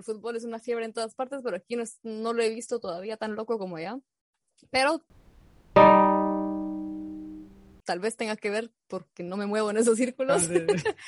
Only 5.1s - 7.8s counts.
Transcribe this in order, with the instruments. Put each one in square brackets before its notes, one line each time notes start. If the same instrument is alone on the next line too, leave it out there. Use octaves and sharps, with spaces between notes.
[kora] G3 D#4